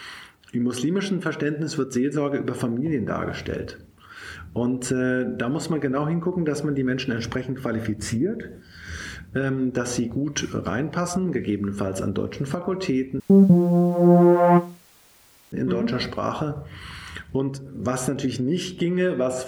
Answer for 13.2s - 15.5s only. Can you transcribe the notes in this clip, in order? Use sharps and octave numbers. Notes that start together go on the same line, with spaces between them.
G3
F3